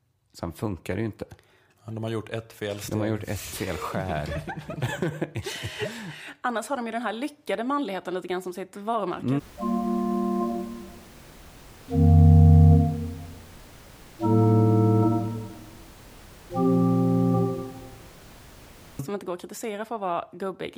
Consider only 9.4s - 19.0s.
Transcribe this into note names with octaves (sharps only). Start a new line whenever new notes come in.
G3 A#3 F4
F2 D#3 A#3
A2 G3 A#3 D#4 A4
A#2 F3 C4 G4